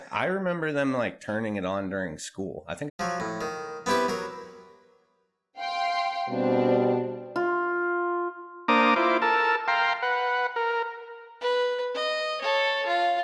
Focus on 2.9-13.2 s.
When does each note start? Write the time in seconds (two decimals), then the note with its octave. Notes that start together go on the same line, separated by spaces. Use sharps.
2.99 F3 F#3
3.20 A2
3.41 D#3
3.86 B3 C4 E4 G4 B4
4.09 F#3 A#4
5.57 F5 G5 C6
6.29 B2 G3 C4 D4
7.36 F4
8.68 A#3 D4 C5 A#5 D6 D#6
8.96 E4 F4 C5 D6
9.22 A4 A#4 A5
9.68 F5 G5 A#5 C6
10.02 B4 F#5
10.56 A#4
11.41 B4
11.95 D#5
12.42 A4 C#5
12.86 F4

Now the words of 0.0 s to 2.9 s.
I remember them like turning it on during school. I think